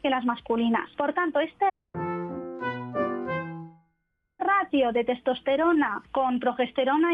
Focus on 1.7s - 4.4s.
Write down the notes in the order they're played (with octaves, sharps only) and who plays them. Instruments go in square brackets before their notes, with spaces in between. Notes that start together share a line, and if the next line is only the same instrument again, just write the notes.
[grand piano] F3 [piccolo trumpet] A4
[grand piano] C4 F4
[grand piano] B2 [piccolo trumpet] B4
[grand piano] G3 B3 F4 [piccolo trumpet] D5
[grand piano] E3 [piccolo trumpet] C5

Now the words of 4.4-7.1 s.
ratio de testosterona con progesterona